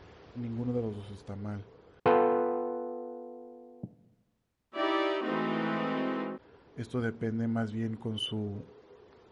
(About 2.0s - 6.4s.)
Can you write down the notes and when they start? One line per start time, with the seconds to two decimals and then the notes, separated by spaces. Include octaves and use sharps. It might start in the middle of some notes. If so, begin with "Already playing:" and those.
2.06 B3 F4 A4 B4 G5
4.74 D#4 E4 G4 D5
5.22 E3 G#3 A3 C4 D#4 F#4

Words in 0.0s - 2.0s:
ninguno de los dos está mal.